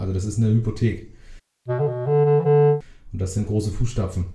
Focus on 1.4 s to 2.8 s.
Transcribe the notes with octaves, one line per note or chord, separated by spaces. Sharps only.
B2
D3
B2
D3
D3
E3
D3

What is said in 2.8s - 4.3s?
Und das sind große Fußstapfen.